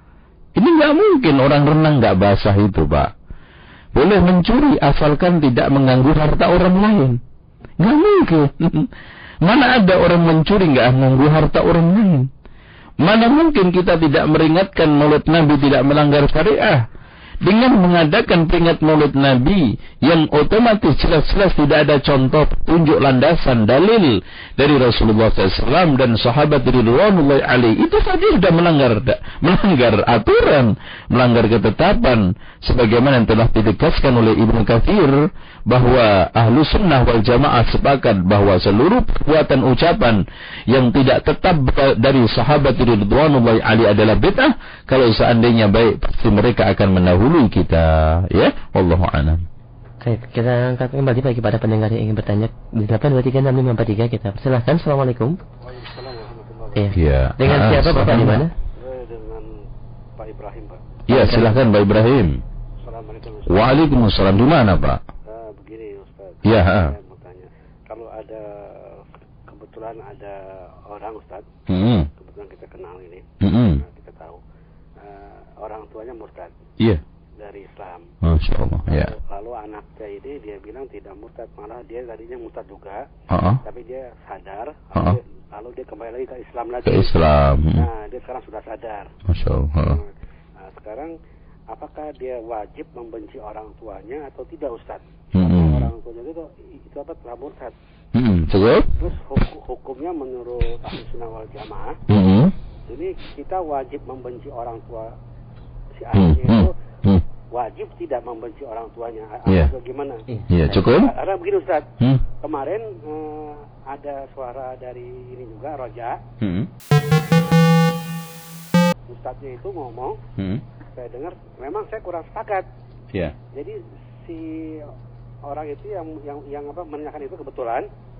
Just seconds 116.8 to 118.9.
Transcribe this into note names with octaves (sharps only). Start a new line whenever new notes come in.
D3
D#3
E3
E3
F3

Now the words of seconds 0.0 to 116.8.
Ini nggak mungkin orang renang nggak basah itu, Pak. Boleh mencuri asalkan tidak mengganggu harta orang lain. Nggak mungkin. Mana ada orang mencuri nggak mengganggu harta orang lain? Mana mungkin kita tidak meringatkan mulut Nabi tidak melanggar syariah? Dengan mengadakan peringat maulid Nabi yang otomatis jelas-jelas tidak ada contoh tunjuk landasan dalil dari Rasulullah SAW dan sahabat Ridwanullah Ali itu saja sudah melanggar melanggar aturan melanggar ketetapan sebagaimana yang telah ditegaskan oleh Ibnu Katsir bahwa ahlu sunnah wal jamaah sepakat bahwa seluruh perbuatan ucapan yang tidak tetap dari sahabat Ridwanullah Ali adalah bid'ah. Kalau seandainya baik pasti mereka akan mendahului dahului kita ya wallahu a'lam Baik, kita angkat kembali bagi para pendengar yang ingin bertanya di 8236543 kita persilahkan. Assalamualaikum. Iya. Ya. Dengan ah, siapa Bapak di mana? Dengan Pak Ibrahim, Pak. Iya, silahkan Pak Ibrahim. Assalamualaikum. Waalaikumsalam. Di mana, Pak? Uh, begini, Ustaz. Iya, Saya mau tanya. Kalau ada kebetulan ada orang, Ustaz. Hmm. Kebetulan kita kenal ini. Hmm. kita tahu. Uh, orang tuanya murtad. Iya. Islam. Masya Allah. Lalu, ya. lalu anaknya ini dia bilang tidak murtad, malah dia tadinya murtad juga. Uh -uh. Tapi dia sadar. Uh -uh. Lalu, dia, lalu dia kembali lagi ke Islam lagi. Ke Islam. Hmm. Nah, dia sekarang sudah sadar. Masya Allah. -uh. Nah, sekarang apakah dia wajib membenci orang tuanya atau tidak, Ustaz? Hmm. Orang tuanya itu itu apa telah murtad. Hmm. Terus? Terus hukum, hukumnya menurut ahli sunnah wal jamaah. Hmm. Jadi kita wajib membenci orang tua si Hmm. anaknya Hmm. itu. Wajib tidak membenci orang tuanya. Iya. Atau gimana? Iya, cukup? Karena begini Ustaz, Hmm. kemarin eh, ada suara dari ini juga Roja, Hmm.